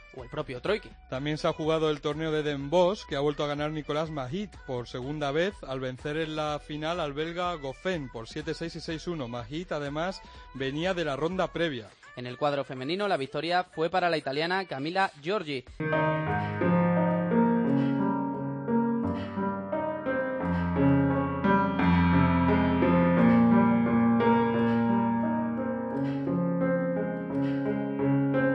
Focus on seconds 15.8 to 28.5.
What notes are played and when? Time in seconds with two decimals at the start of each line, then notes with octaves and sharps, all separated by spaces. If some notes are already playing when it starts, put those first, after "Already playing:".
Already playing: D#3
15.92 D#4
16.26 G#2
16.61 F3
16.97 D#4
17.31 A#3
17.64 C#3
17.99 G3
18.34 C#3
18.68 A#3
19.03 G2
19.37 G3
19.72 D#4
20.06 C4
20.40 F2
20.76 C#3
21.10 C#4
21.44 G3
21.79 F2
22.13 C3
22.48 G#3
22.82 F3
23.17 A#2
23.51 G3
23.86 A#2
24.20 A#3
24.54 A#2
24.88 G3
25.23 D#4
25.57 C4
25.92 C#3
26.27 F3
26.61 C4
26.96 G#3
27.30 C#3
27.65 G#3
27.99 C#3
28.34 C4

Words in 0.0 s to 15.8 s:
o el propio Troiki. También se ha jugado el torneo de Den Bosch, que ha vuelto a ganar Nicolás Mahit por segunda vez al vencer en la final al belga Goffin por 7-6 y 6-1. Mahit además venía de la ronda previa. En el cuadro femenino, la victoria fue para la italiana Camila Giorgi,